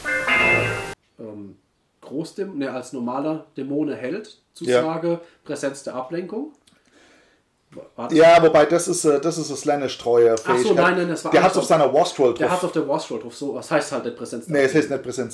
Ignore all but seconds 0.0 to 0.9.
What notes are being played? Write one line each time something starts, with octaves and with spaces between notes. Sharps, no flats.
D4 C5
B3 C4 G#4 A#4 E5 F5
B1 B2 G3 F4 E5 F5
A1
G4 A#4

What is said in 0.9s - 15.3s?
ähm, Großdämon, ne, als normaler Dämone Held zu Ja. sagen, Präsenz der Ablenkung. War das Ja, wobei das ist, äh, das ist eine Slanish-treue Fähigkeit. nein, nein, das war Der hat anders. auf seiner Warstroll Der hat drauf. auf der Warstroll drauf, so, was heißt halt nicht Präsenz Nee, es heißt nicht Präsenz